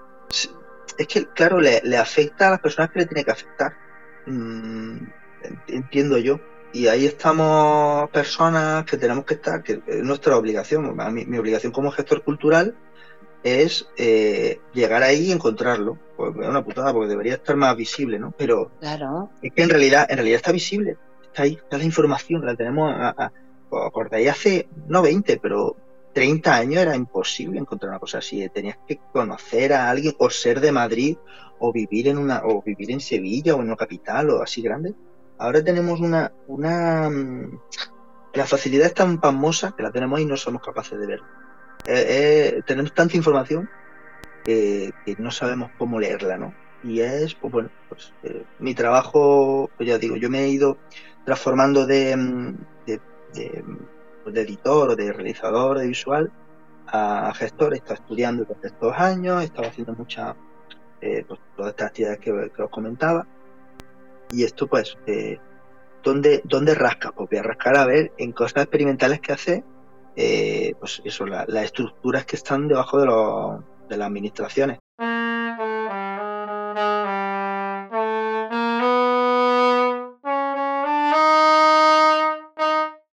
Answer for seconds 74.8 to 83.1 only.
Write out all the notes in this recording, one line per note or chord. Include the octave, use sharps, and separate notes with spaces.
A#3
A3
G3
G#3
G#3
G#3
G3
A3
A#3
B3
C#4
C#4
D4
D#4
D#4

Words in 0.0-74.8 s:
Es que, claro, le, afecta a las personas que le tiene que afectar. Mm, entiendo yo. Y ahí estamos personas que tenemos que estar, que es nuestra obligación. mi, obligación como gestor cultural es eh, llegar ahí y encontrarlo. Pues es una putada porque debería estar más visible, ¿no? Pero claro. es que en realidad, en realidad está visible está ahí, está la información, la tenemos a, a, acordáis hace, no 20, pero 30 años era imposible encontrar una cosa así. Tenías que conocer a alguien o ser de Madrid o vivir en una o vivir en Sevilla o en una capital o así grande. Ahora tenemos una una mm, la facilidad es tan famosa que la tenemos y no somos capaces de ver. Eh, eh, tenemos tanta información que, no sabemos cómo leerla, ¿no? Y es, pues bueno, pues eh, mi trabajo, pues ya digo, yo me he ido transformando de, mm, pues de, editor o de realizador de visual a gestor. He estado estudiando durante estos años, he estado haciendo muchas, eh, pues, todas estas actividades que, os comentaba. Y esto, pues, eh, ¿dónde, ¿dónde rasca? Pues voy a rascar a ver en cosas experimentales que hace, eh, pues eso, las estructuras que están debajo de, los, de las administraciones.